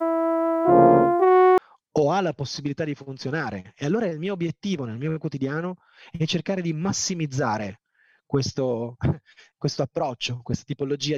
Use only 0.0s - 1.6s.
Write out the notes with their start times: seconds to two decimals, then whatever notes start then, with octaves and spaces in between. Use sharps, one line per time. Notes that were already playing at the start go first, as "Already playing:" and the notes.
Already playing: E4
0.66 D2 C#3 F3 A#3 F4
1.19 F#4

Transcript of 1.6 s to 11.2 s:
o ha la possibilità di funzionare. E allora il mio obiettivo nel mio quotidiano è cercare di massimizzare questo, questo approccio, questa tipologia